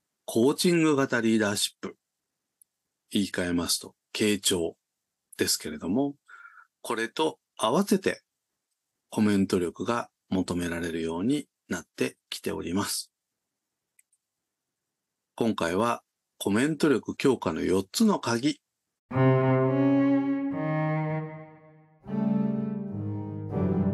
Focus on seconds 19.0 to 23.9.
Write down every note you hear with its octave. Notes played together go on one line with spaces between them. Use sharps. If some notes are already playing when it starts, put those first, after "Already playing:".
C3
C#4
D#3
C#3 G3 A3
G#2 D#3
F#2 B2 D3 E3 F#3 G3